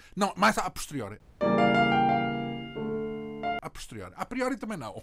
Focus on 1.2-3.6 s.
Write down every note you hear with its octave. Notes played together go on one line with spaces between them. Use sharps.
C#3 E3 G3 A#3 D5
F5
F5
G5
F5
D3 A3
F5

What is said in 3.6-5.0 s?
A posteriori. A priori também não.